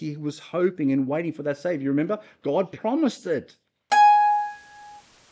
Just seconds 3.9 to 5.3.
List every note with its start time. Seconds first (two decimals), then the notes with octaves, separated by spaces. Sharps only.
3.92 G#5